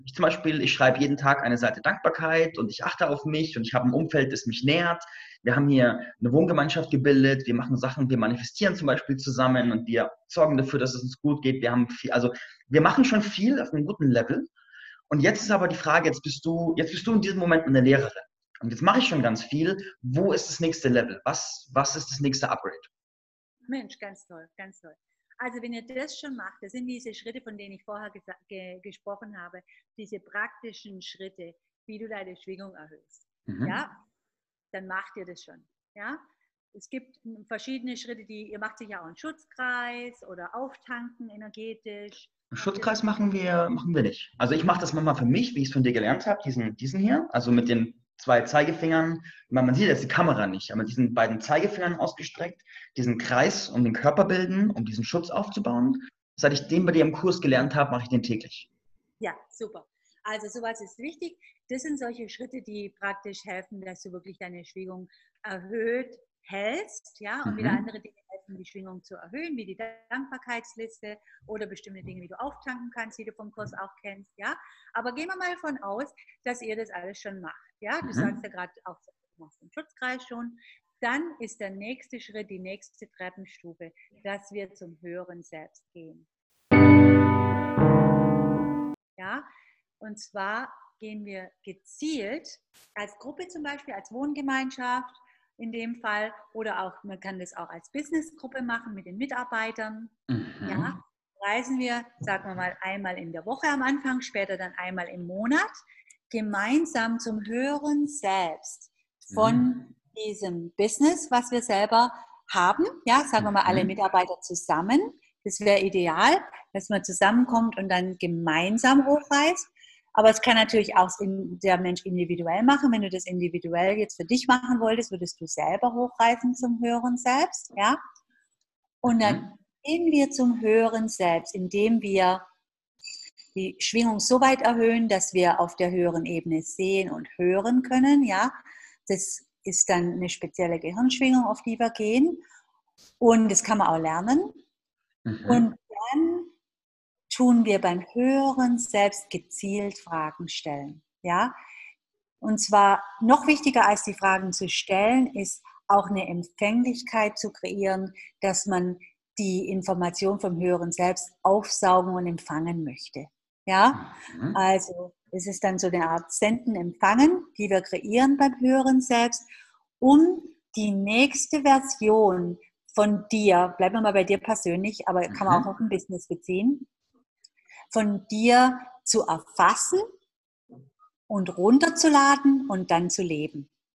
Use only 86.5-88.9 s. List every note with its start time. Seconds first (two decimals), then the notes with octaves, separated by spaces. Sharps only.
86.71 G2 B2 B3 D4 A5 C#7
87.77 C#2 D#3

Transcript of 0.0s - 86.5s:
Ich zum Beispiel, ich schreibe jeden Tag eine Seite Dankbarkeit und ich achte auf mich und ich habe ein Umfeld, das mich nährt. Wir haben hier eine Wohngemeinschaft gebildet, wir machen Sachen, wir manifestieren zum Beispiel zusammen und wir sorgen dafür, dass es uns gut geht. Wir haben viel, also wir machen schon viel auf einem guten Level. Und jetzt ist aber die Frage, jetzt bist du, jetzt bist du in diesem Moment eine Lehrerin. Und jetzt mache ich schon ganz viel. Wo ist das nächste Level? Was, was ist das nächste Upgrade? Mensch, ganz toll, ganz toll. Also wenn ihr das schon macht, das sind diese Schritte, von denen ich vorher ge gesprochen habe, diese praktischen Schritte, wie du deine Schwingung erhöhst. Mhm. Ja, dann macht ihr das schon. Ja, es gibt verschiedene Schritte, die ihr macht sich ja auch einen Schutzkreis oder auftanken energetisch. Schutzkreis machen wir, machen wir nicht. Also ich mache das manchmal für mich, wie ich es von dir gelernt habe, diesen, diesen hier, also mit den zwei Zeigefingern, man sieht jetzt die Kamera nicht, aber mit diesen beiden Zeigefingern ausgestreckt, diesen Kreis um den Körper bilden, um diesen Schutz aufzubauen. Seit ich den bei dir im Kurs gelernt habe, mache ich den täglich. Ja, super. Also sowas ist wichtig. Das sind solche Schritte, die praktisch helfen, dass du wirklich deine Schwingung erhöht hältst, ja, und mhm. wieder andere Dinge helfen, die Schwingung zu erhöhen, wie die Dankbarkeitsliste oder bestimmte Dinge, wie du auftanken kannst, die du vom Kurs auch kennst, ja. Aber gehen wir mal davon aus, dass ihr das alles schon macht, ja. Du mhm. sagst ja gerade auch, du machst den Schutzkreis schon. Dann ist der nächste Schritt, die nächste Treppenstufe, dass wir zum höheren Selbst gehen,